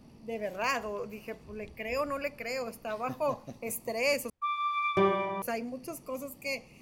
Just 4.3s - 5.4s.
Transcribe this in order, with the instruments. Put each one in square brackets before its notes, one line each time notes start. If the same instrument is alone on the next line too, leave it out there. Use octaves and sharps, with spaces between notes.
[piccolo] D6
[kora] G3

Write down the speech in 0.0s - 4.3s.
de verdad, o dije, pues le creo o no le creo, está bajo estrés, o